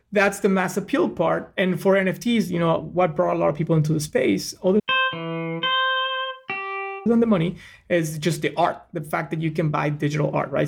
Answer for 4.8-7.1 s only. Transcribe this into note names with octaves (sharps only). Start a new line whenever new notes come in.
C5
E3
C5
G4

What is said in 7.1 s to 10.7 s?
than the money, is just the art, the fact that you can buy digital art, right?